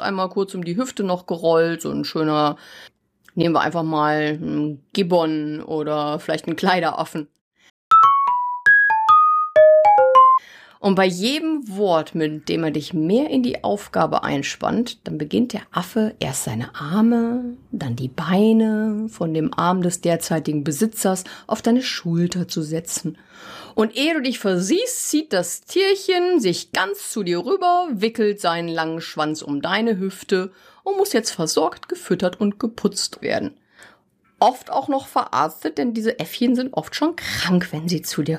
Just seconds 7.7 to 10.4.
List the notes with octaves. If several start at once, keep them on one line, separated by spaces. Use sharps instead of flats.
E6
C#6
B5
G#6
A5
D#6
D#5
G#5
C5
C6